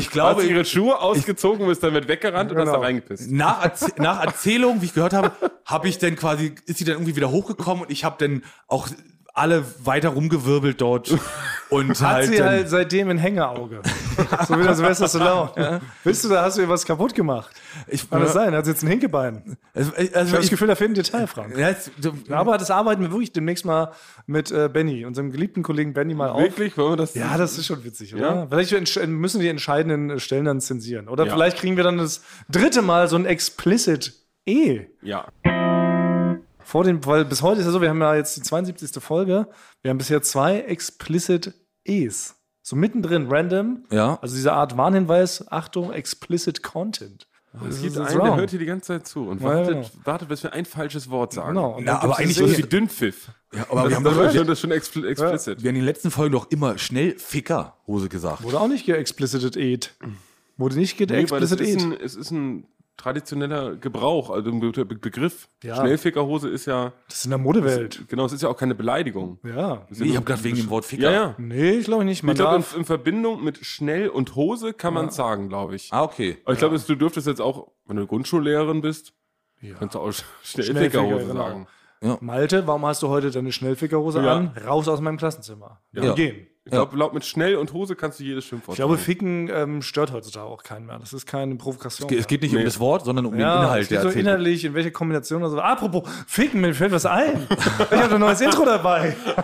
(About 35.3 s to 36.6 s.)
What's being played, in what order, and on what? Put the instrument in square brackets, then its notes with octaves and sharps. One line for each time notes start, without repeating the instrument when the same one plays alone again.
[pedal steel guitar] F3 C4 E4 D#5